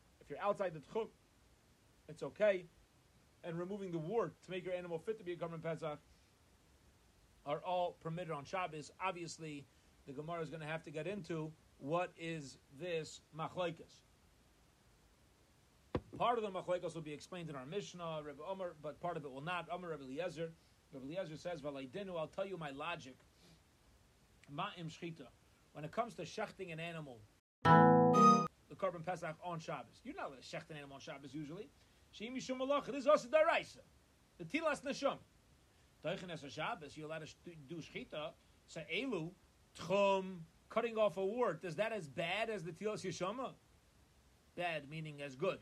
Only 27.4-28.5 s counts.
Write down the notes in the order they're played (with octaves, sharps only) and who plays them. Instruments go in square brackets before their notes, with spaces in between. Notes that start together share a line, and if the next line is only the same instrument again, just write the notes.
[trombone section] A2 B3 [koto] E3
[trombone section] G3 A#3 [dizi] D#6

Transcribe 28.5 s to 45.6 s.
the korban pesach on Shabbos, you're not allowed to shecht an animal on Shabbos usually. Sheim yishum malach. This is also daraisa. The tilas. Teichen es Shabbos, you're allowed to do shchita. Say elu tchum cutting off a wart. Is that as bad as the tilas yeshama? Bad meaning as good.